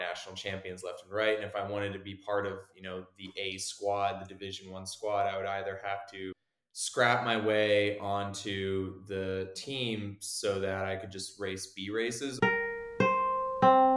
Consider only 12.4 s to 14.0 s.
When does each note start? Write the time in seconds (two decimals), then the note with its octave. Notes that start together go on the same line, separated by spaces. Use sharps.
12.42 A#4
13.00 C5
13.62 C4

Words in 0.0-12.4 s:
national champions left and right. And if I wanted to be part of, you know, the A squad, the Division One squad, I would either have to scrap my way onto the team so that I could just race B races,